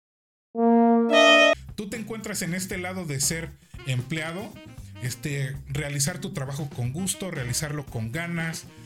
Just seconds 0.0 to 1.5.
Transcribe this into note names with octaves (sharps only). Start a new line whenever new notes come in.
A#3
D4 D#5 E5